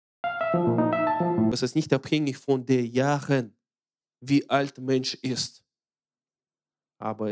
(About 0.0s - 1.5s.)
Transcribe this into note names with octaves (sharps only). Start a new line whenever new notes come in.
F5
E5
F3
A#2
D#4
E5
A5
F3
A2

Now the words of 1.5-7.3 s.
ist es nicht abhängig von den Jahren, wie alt Mensch ist aber